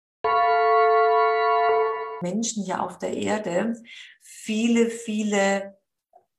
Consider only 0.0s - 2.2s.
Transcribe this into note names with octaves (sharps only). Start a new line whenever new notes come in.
A4 F5 B5 C#6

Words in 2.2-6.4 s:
Menschen hier auf der Erde viele, viele